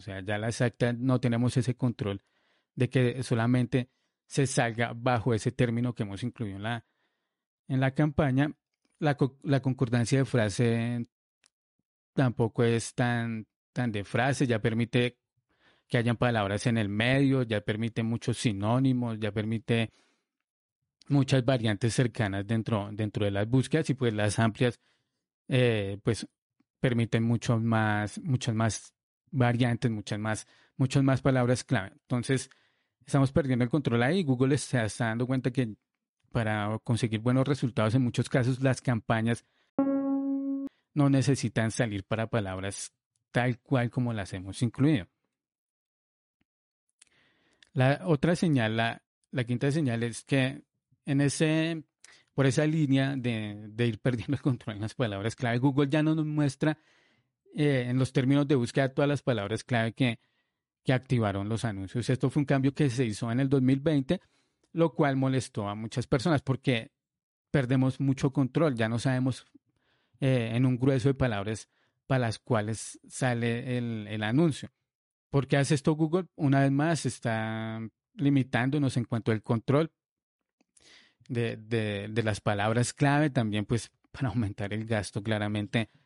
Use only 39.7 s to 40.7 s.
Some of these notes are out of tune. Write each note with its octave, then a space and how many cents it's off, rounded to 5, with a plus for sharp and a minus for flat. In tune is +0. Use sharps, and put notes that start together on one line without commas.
C#4 -20